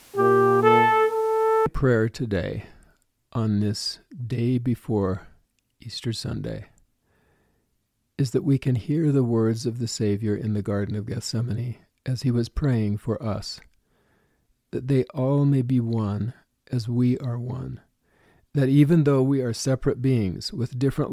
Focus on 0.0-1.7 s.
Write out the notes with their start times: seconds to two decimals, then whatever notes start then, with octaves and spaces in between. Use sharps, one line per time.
0.15 A#2 G4
0.62 A4
1.10 A4